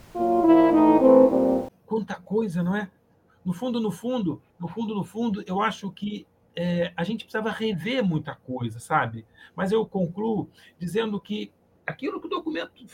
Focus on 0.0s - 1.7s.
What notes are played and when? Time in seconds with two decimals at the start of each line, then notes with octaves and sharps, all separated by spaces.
0.16 A#2 F#3 A#3 F4
0.44 A#2 F3 A#3 E4
0.73 A2 E3 A3 D#4
1.01 E3 A3 C4
1.28 A#2 G3 C4